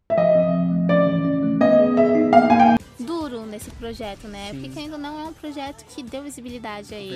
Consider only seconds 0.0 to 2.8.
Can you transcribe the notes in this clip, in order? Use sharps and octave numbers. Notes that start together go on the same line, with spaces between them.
E5
F3 D#5
C4
F3
A3
C#4 D5
E3
C#4
A3
B3 D#5
G#4
G#4 E5
D#4
A#3 F5
A#3 G#5
G5